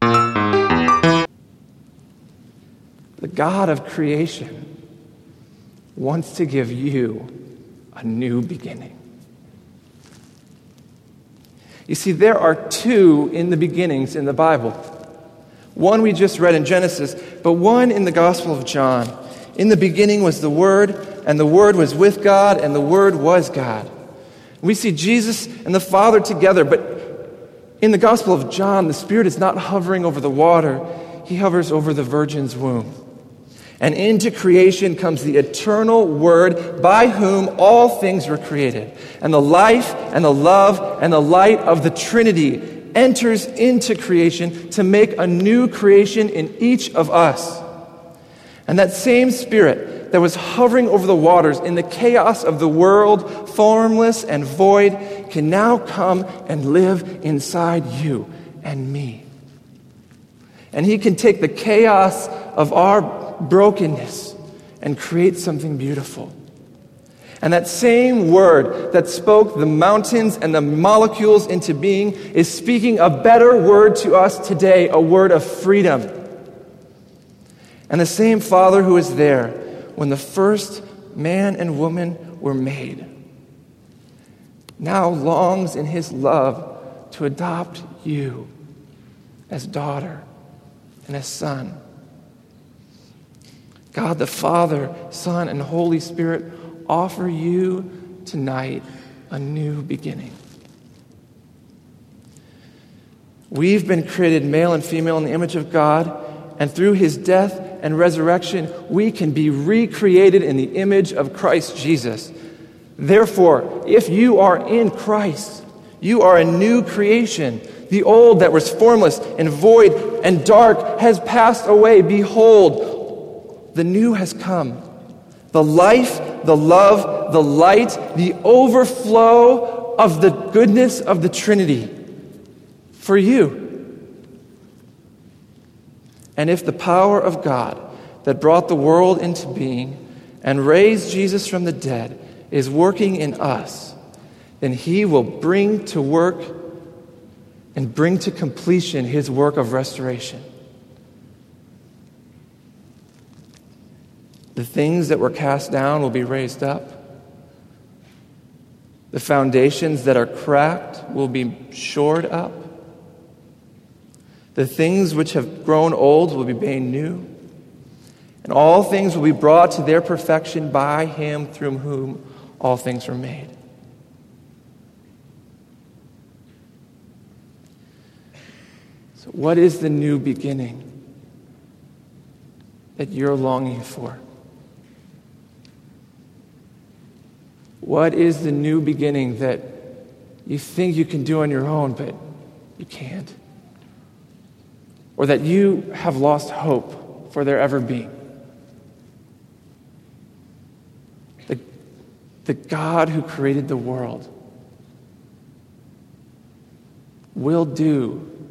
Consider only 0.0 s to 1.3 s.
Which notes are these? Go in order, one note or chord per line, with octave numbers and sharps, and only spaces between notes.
A#2
E6
G#2
G4
E2
D6
E3